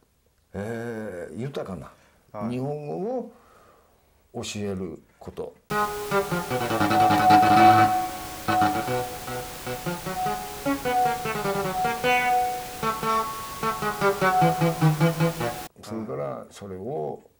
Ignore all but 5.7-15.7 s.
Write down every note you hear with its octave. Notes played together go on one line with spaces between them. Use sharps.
G#3
G3
F3
B2
A#2
A2
G2
G#2
A2
G2
G#2
G2
G#2
G2
G#2
G#2
G2
A2
B2
B2
B2
F3
F#3
G#3
C#4
B3
A#3
A3
G#3
G3
G3
F#3
A#3
B3
A3
A3
A3
G#3
G3
F#3
E3
E3
D#3
E3
E3
A#2